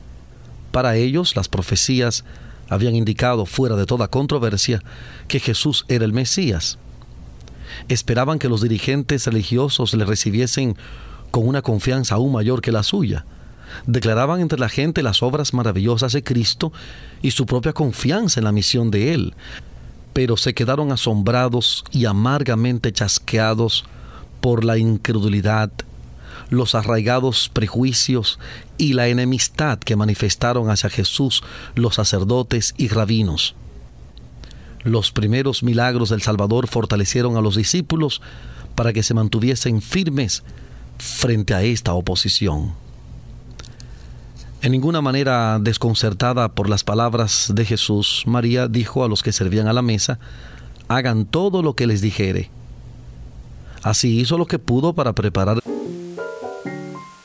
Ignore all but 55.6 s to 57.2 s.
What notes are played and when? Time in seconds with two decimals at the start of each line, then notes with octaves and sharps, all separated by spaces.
55.66 A#3 B3 C#4 D4 G4 G#4
55.85 F3
56.17 A4 A#4 C#5 D#5 B5 F6
56.42 G4 A#4 B4 D5 E5 F#5
56.65 D3 F#3 G5 A#6 C7
56.95 C6